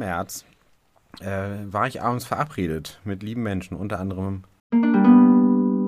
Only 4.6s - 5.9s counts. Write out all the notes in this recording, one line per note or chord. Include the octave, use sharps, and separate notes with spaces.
A#3
D4
G3
B3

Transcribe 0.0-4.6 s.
März, äh, war ich abends verabredet mit lieben Menschen, unter anderem